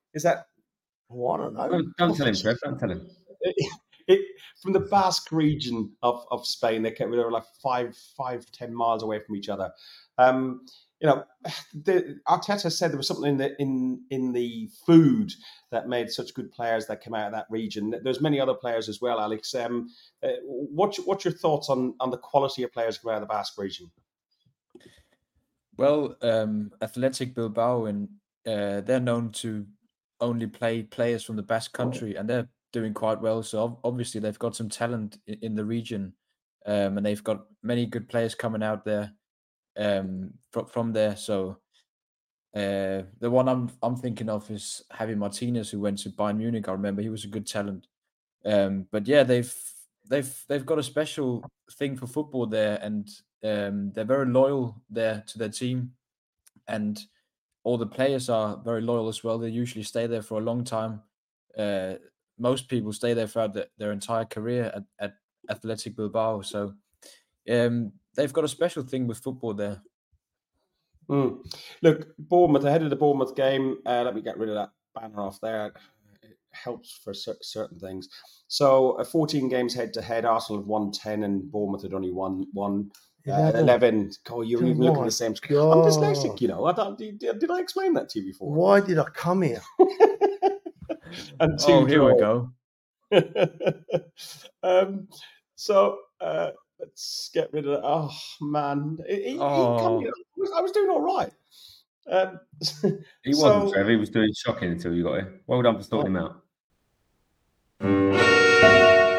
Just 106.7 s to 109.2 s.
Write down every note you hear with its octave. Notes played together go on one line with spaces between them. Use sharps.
G2
F#4 A#4
E5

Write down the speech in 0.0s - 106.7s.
Is that? Oh, I don't know. Don't, don't tell him, Trev. Don't tell him. It, it, from the Basque region of, of Spain, they, they were like five, five, ten miles away from each other. Um, you know, the, Arteta said there was something in the in in the food that made such good players that came out of that region. There's many other players as well, Alex. Um, uh, what's what's your thoughts on on the quality of players coming out of the Basque region? Well, um, Athletic Bilbao and uh, they're known to only play players from the Basque country, and they're doing quite well. So obviously they've got some talent in, the region, um, and they've got many good players coming out there um, from from there. So uh, the one I'm I'm thinking of is Javi Martinez, who went to Bayern Munich. I remember he was a good talent. Um, but yeah, they've they've they've got a special thing for football there, and um, they're very loyal there to their team, and all the players are very loyal as well. They usually stay there for a long time. Uh, most people stay there throughout the, their entire career at, at Athletic Bilbao. So um, they've got a special thing with football there. Mm. Look, Bournemouth ahead of the Bournemouth game. Uh, let me get rid of that banner off there. It helps for certain things. So, uh, 14 games head to head. Arsenal have won 10, and Bournemouth had only won one. 11. 11. Oh, you're even looking the same screen. I'm dyslexic, you know. I don't, did, did I explain that to you before? Why did I come here? and oh, here we go. um, so uh, let's get rid of that. Oh, man. He, oh. He I was doing all right. Um, he wasn't, Trev. He was doing shocking until you got here. Well done for sorting him out.